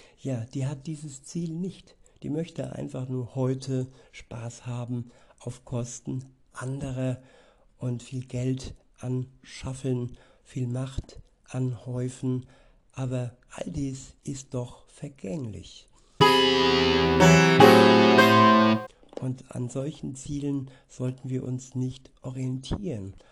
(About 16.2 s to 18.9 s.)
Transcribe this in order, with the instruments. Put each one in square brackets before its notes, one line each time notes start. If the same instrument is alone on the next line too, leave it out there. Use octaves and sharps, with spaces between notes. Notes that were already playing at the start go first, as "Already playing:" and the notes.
[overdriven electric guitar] E2 B5 [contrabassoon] C3 [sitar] G#4
[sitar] E3 F#3
[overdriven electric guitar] A2 [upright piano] F#3 C4 G#4 [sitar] F#4
[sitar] C5 [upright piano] G6